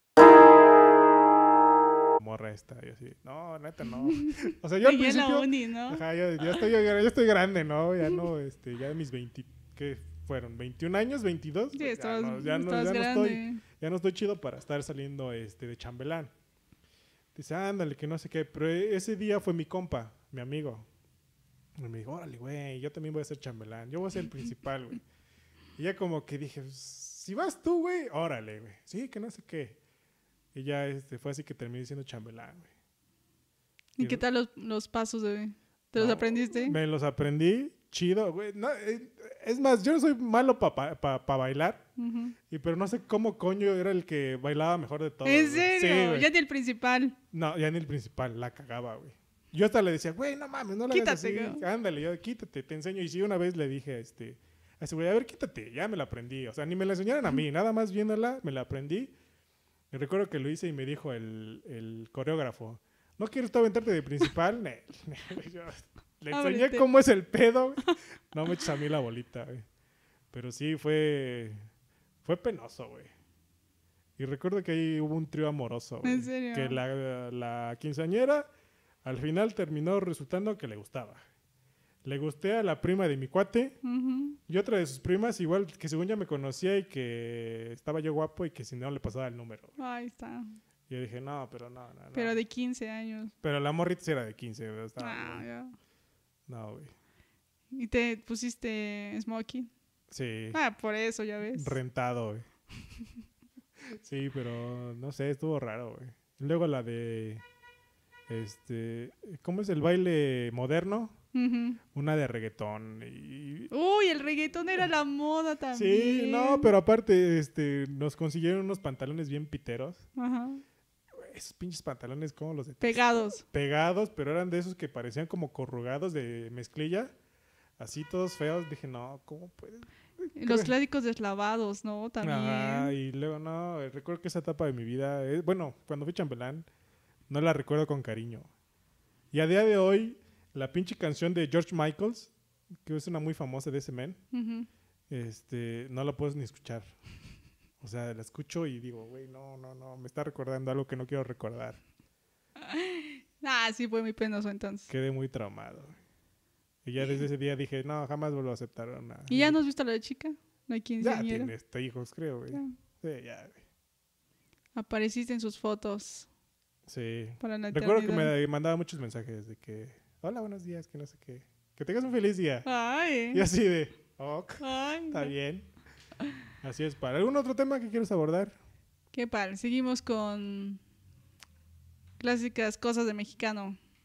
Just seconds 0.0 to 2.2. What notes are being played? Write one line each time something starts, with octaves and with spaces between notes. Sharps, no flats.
D#3 E4 G#4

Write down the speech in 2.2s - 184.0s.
morra esta. Y así, no, neta, no. O sea, yo al la principio. uni, ¿no? Ajá, ya, ya estoy, ya estoy grande, ¿no? Ya no, este, ya mis 20, ¿qué fueron? ¿21 años? ¿22? Sí, Ya no, ya no, estabas ya no estoy, ya no estoy chido para estar saliendo este, de chambelán. Dice, ándale, que no sé qué. Pero ese día fue mi compa, mi amigo. Y me dijo, órale, güey, yo también voy a ser chambelán. Yo voy a ser el principal, güey. Y ya como que dije, "Pues, si vas tú, güey, órale, güey. Sí, que no sé qué. Y ya este, fue así que terminé siendo chambelán, güey. ¿Y qué tal los, los pasos de... ¿Te los No, aprendiste? Me los aprendí, chido, güey. No, eh, es más, yo no soy malo para bailar, Ujú. y, pero no sé cómo coño era el que bailaba mejor de todos. ¿En güey. serio? Sí, güey. ya ni el principal. No, ya ni el principal, la cagaba, güey. Yo hasta le decía, güey, no mames, no la hagas Quítate, así. güey. Ándale, yo, quítate, te enseño. Y sí, una vez le dije, este, a ese güey, a ver, quítate, ya me la aprendí. O sea, ni me la enseñaron a mí, nada más viéndola, me la aprendí. Y recuerdo que lo hice y me dijo el, el coreógrafo, ¿no quieres tú aventarte de principal? Yo le enseñé Ábrete. cómo es el pedo, güey. No me eches a mí la bolita, güey. Pero sí, fue, fue penoso, güey. Y recuerdo que ahí hubo un trío amoroso. ¿En güey. serio? Que la, la quinceañera al final terminó resultando que le gustaba. Le gusté a la prima de mi cuate Ujú. Y otra de sus primas, igual que según ya me conocía y que estaba yo guapo y que si no le pasaba el número. Ahí está. Y yo dije, no, pero no, no. no. Pero de 15 años. Pero la morrita sí era de 15, güey. estaba Ah, ya. No, güey. ¿Y te pusiste smoking? Sí. Ah, por eso, ya ves. Rentado, güey. sí, pero no sé, estuvo raro, güey. Luego la de. Este. ¿Cómo es el baile moderno? Una de reggaetón. Y. Uy, el reggaetón era la moda también. Sí, no, pero aparte, este, nos consiguieron unos pantalones bien piteros. Ajá. Esos pinches pantalones, como los de Pegados. pegados, pero eran de esos que parecían como corrugados de mezclilla. Así todos feos. Dije, no, ¿cómo puedes? Los clásicos deslavados, ¿no? También. Ajá, y luego no, recuerdo que esa etapa de mi vida, eh, bueno, cuando fui chambelán, no la recuerdo con cariño. Y a día de hoy, la pinche canción de George Michaels, que es una muy famosa de ese men, este, no la puedes ni escuchar. O sea, la escucho y digo, güey, no, no, no, me está recordando algo que no quiero recordar. Ah, sí, fue muy penoso entonces. Quedé muy traumado. Y ya desde ese día dije, no, jamás vuelvo a aceptar a una... ¿Y ya no has visto a la chica? La Ya quinceañera. tiene este hijos, creo, güey. Ya. Sí, ya, güey. Apareciste en sus fotos Sí. para la Recuerdo que me mandaba muchos mensajes de que, hola, buenos días, que no sé qué. Que tengas un feliz día. Ay. Y así de, ok, Ay. está bien. Así es. ¿Para algún otro tema que quieres abordar? Qué padre. Seguimos con clásicas cosas de mexicano.